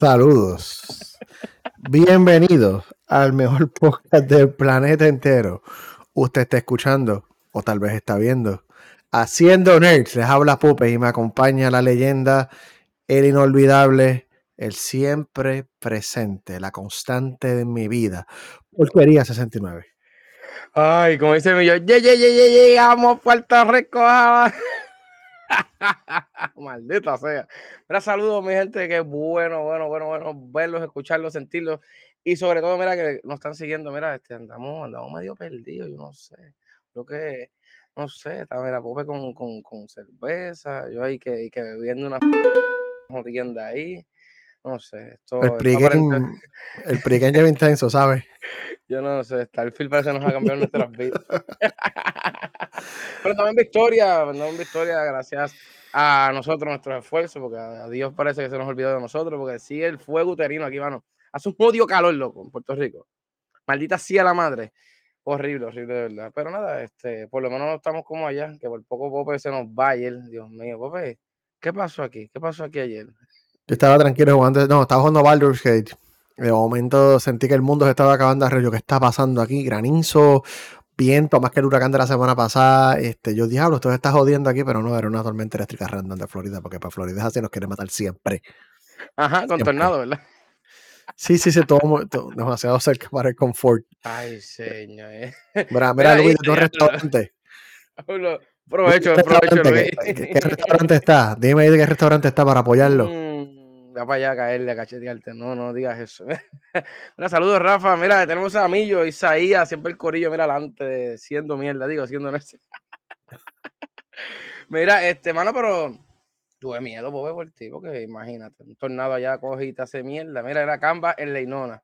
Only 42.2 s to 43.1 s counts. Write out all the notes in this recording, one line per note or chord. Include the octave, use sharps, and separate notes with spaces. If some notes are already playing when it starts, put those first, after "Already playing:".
D4
A4
B4
B4